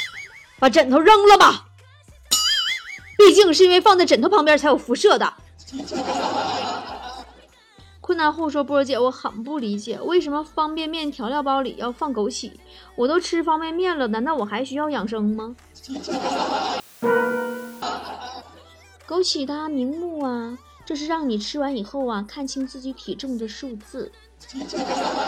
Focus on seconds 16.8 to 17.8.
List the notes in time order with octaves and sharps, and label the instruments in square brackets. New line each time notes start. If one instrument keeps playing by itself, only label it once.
[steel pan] A#3 A#4 B4